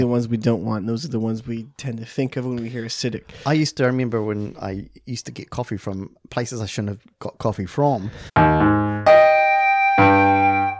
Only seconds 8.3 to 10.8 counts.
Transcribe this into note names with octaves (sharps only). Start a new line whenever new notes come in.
D#2
G#2
D#5 G5
G2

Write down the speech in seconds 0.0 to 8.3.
be the ones we don't want. Those are the ones we tend to think of when we hear acidic. I used to I remember when I used to get coffee from places I shouldn't have got coffee from